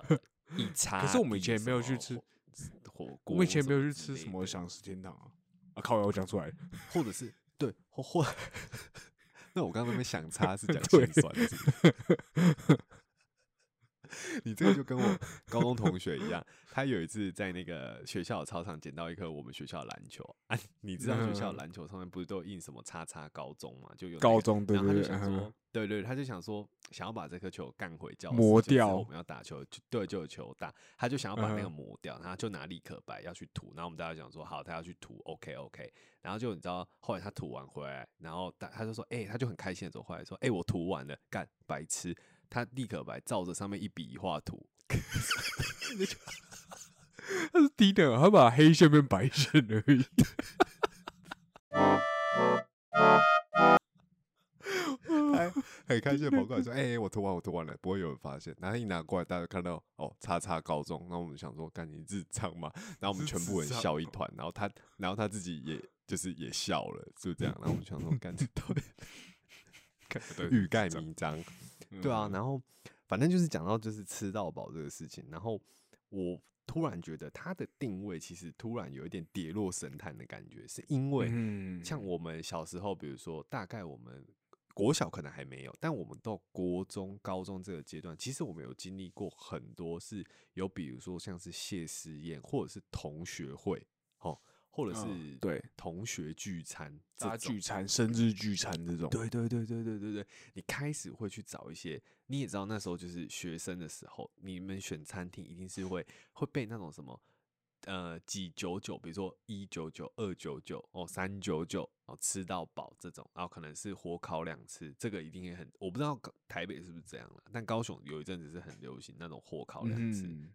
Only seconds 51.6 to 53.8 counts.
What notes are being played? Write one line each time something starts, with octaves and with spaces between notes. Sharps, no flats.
G2 D3 G3 C4 D#4 D5 E5
B2 F#3 A3
D3 F#3 A3 D#5 F5
E3 G3 B3 D#5 F5